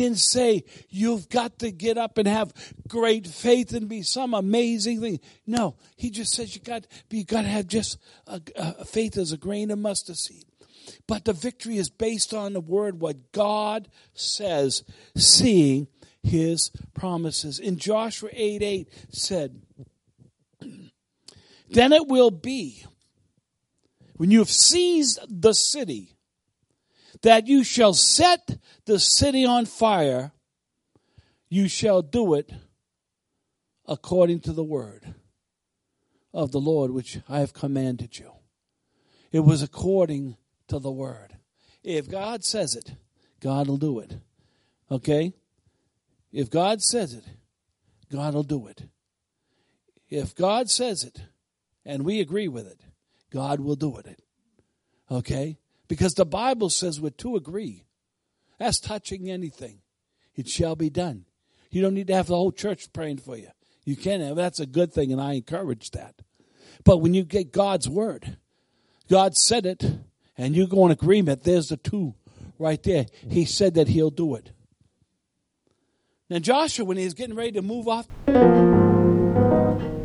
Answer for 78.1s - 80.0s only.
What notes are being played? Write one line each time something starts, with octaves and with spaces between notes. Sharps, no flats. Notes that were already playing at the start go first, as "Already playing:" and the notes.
C#4
B3
F3 A#3
F3
G#2
G#2
F3
F3
G#2 B3
G#2 D#3 D#4
D#3
D#3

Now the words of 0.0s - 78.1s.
didn't say you've got to get up and have great faith and be some amazing thing. No, He just says you got, you got to have just a, a faith as a grain of mustard seed. But the victory is based on the word, what God says, seeing His promises. In Joshua 8 8 said, Then it will be when you have seized the city, that you shall set the city on fire, you shall do it according to the word of the Lord which I have commanded you. It was according to the word. If God says it, God will do it. Okay? If God says it, God will do it. If God says it, and we agree with it, God will do it. Okay? Because the Bible says we're to agree. As touching anything, it shall be done. You don't need to have the whole church praying for you. You can have. That's a good thing, and I encourage that. But when you get God's word, God said it, and you go in agreement, there's the two right there. He said that he'll do it. Now, Joshua, when he's getting ready to move off